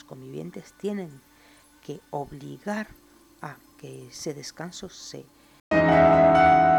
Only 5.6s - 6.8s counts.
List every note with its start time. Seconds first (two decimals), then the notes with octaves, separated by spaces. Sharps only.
5.71 F#2 E3 G#3 D#4 D#5
5.88 F#5
5.92 E5
6.13 E5
6.35 F#5